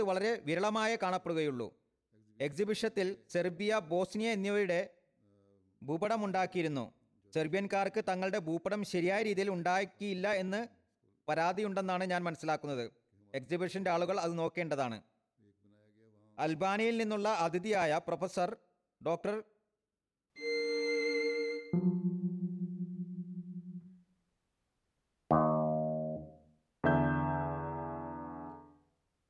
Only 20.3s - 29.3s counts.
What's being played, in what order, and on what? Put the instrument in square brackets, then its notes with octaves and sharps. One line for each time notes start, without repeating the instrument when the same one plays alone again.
[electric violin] D4 C7 [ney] A#4
[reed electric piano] F3 F#3
[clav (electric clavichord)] D#2
[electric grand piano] E2 D3 E5 G6